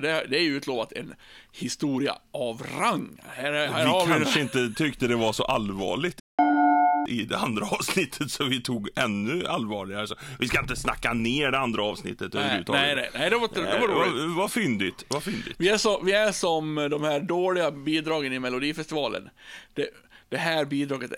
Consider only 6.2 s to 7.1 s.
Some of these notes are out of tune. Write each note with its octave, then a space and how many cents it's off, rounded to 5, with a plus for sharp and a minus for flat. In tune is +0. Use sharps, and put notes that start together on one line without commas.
D4 +0 F#5 -45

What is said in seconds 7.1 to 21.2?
i det andra avsnittet så vi tog ännu allvarligare. Så vi ska inte snacka ner det andra avsnittet Nej, överhuvudtaget. nej, nej, nej, det var, det var roligt. vad, vad fyndigt, vad fyndigt. Vi är, så, vi är som de här dåliga bidragen i Melodifestivalen. Det, det här bidraget